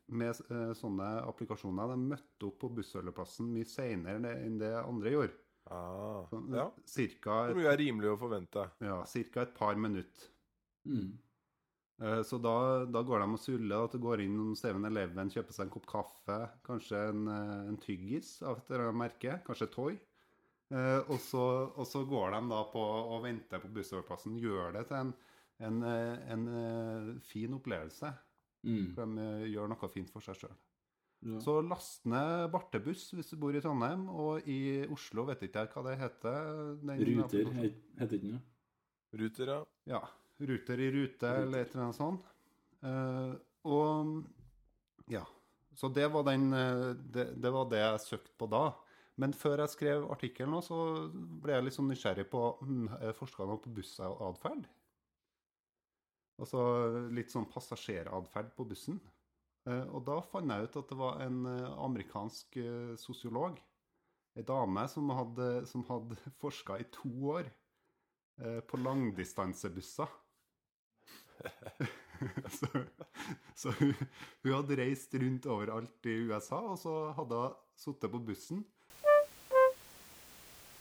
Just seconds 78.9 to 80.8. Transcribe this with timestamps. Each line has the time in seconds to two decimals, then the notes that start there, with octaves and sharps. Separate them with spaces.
79.06 D5
79.53 C5